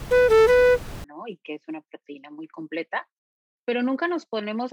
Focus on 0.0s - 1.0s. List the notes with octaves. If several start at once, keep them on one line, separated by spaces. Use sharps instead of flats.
B4
A4
B4